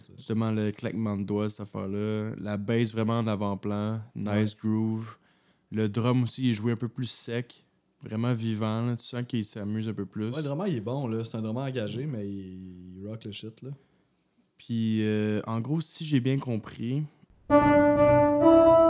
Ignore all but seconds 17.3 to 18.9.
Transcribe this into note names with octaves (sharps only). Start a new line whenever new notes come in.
D4
D4
E4